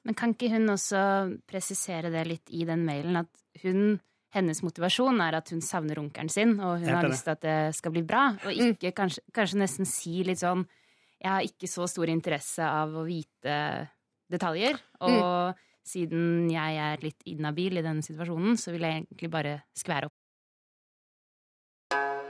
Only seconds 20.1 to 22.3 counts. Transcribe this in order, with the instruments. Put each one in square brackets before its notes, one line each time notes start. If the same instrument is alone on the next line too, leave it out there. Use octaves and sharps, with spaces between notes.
[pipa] C#3